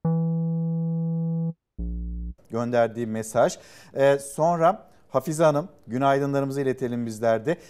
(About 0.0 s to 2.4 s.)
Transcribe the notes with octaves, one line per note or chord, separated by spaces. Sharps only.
E3
A#1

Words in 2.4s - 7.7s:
Gönderdiği mesaj. Ee, sonra Hafize Hanım günaydınlarımızı iletelim bizler de.